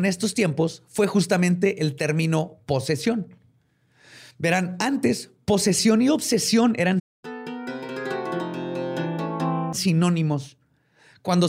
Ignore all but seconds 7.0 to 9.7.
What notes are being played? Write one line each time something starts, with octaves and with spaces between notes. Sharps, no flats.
B3 A4
B3 A#4
C3 B4
A#4
C3
G#4
G4
A3 F#4
E4
F3
D#4
C3
C3
E3 D4
A3 C#4
E3 C4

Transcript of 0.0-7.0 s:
estos tiempos fue justamente el término posesión. Verán, antes posesión y obsesión eran